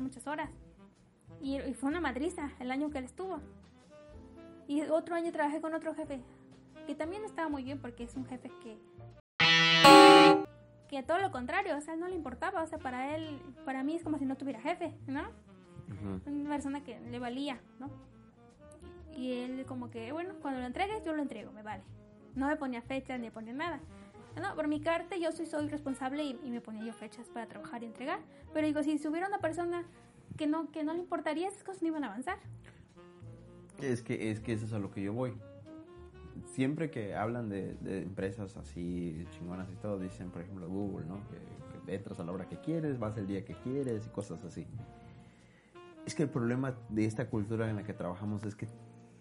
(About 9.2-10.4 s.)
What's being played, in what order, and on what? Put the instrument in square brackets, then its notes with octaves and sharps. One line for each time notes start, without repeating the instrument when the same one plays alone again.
[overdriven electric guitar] E3 E4
[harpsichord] C#4 [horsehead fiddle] D#4 G4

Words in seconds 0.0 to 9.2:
muchas horas. Y, y fue una madriza el año que él estuvo. Y otro año trabajé con otro jefe, que también estaba muy bien porque es un jefe que,